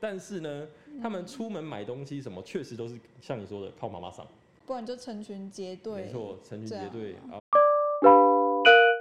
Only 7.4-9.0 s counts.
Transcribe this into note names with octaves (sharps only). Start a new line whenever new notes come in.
D5 D6
D4 G4 B4 F5 B5
A#4 F5 F#6 D7 D#7 F#7